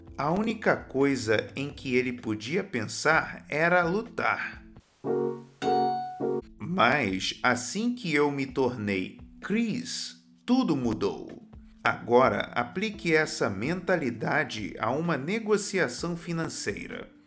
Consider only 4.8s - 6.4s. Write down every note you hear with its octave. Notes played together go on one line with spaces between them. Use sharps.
C#3 A#3 F#4 A#4
C#3 A#3 F#4 A#4 F#5
C#3 A#3 F#4 A#4